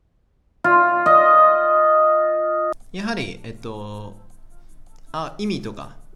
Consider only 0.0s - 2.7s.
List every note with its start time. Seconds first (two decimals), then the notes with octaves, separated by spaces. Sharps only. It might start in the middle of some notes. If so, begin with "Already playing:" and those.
0.64 F4
1.06 D#5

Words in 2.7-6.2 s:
やはり、えっと、あ、意味とか、